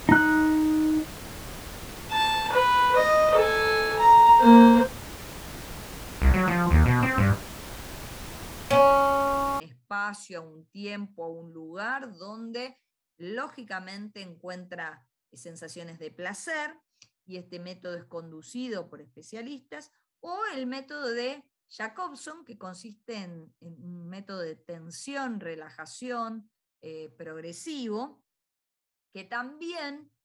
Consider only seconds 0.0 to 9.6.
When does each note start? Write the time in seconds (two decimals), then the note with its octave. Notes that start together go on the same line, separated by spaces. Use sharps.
0.09 D#4 F#6
2.12 A5
2.53 B4
2.96 D#5
3.35 A4 G#5
3.99 A#5
4.40 A#3 C5
6.22 C2
6.34 F#3
6.48 F3
6.71 D#2
6.86 B2
7.03 C4
7.18 G2
8.70 C#4